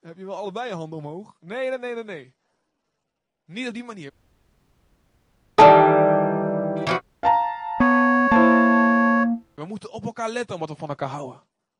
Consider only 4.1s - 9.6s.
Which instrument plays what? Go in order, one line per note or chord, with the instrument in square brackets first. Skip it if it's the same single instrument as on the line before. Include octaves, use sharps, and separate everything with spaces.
[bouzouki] D#3 E3 G3 [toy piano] A4 A5
[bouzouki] E3 F3 F#4
[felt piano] F5 A5 A#5
[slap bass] B3 [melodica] C#5
[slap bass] A#3 [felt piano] E4 C5 A5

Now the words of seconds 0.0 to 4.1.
Heb je wel allebei je handen omhoog? Nee, nee, nee, nee, nee. Niet op die manier.